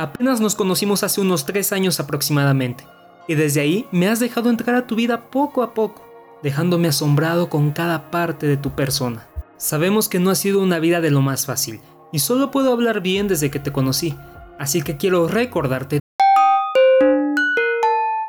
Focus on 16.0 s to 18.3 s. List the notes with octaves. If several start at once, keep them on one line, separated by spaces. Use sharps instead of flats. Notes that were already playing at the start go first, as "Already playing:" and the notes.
G5
D#6
C5
D4
F#6
A#4
A5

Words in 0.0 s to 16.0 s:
apenas nos conocimos hace unos 3 años aproximadamente, y desde ahí me has dejado entrar a tu vida poco a poco, dejándome asombrado con cada parte de tu persona. Sabemos que no ha sido una vida de lo más fácil, y solo puedo hablar bien desde que te conocí, así que quiero recordarte